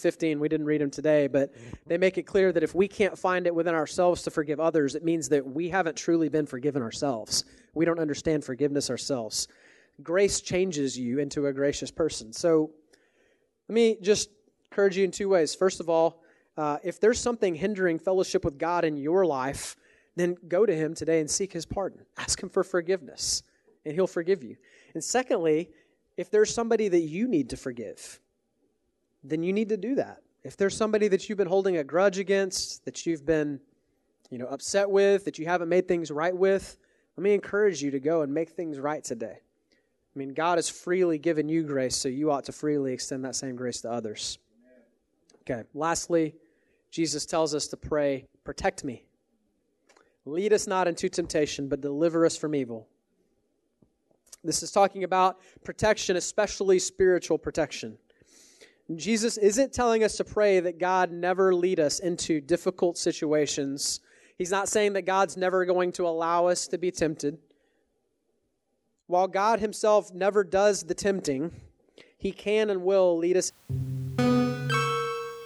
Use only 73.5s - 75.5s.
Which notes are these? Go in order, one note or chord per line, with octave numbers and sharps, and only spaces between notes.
F#2 C3
C#3 B3
A#4 C#6 E6 G6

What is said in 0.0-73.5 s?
15, we didn't read them today, but they make it clear that if we can't find it within ourselves to forgive others, it means that we haven't truly been forgiven ourselves. We don't understand forgiveness ourselves. Grace changes you into a gracious person. So let me just encourage you in two ways. First of all, uh, if there's something hindering fellowship with God in your life, then go to Him today and seek His pardon. Ask Him for forgiveness and he'll forgive you. And secondly, if there's somebody that you need to forgive, then you need to do that. If there's somebody that you've been holding a grudge against, that you've been, you know, upset with, that you haven't made things right with, let me encourage you to go and make things right today. I mean, God has freely given you grace, so you ought to freely extend that same grace to others. Okay, lastly, Jesus tells us to pray, protect me. Lead us not into temptation, but deliver us from evil. This is talking about protection, especially spiritual protection. Jesus isn't telling us to pray that God never lead us into difficult situations. He's not saying that God's never going to allow us to be tempted. While God himself never does the tempting, he can and will lead us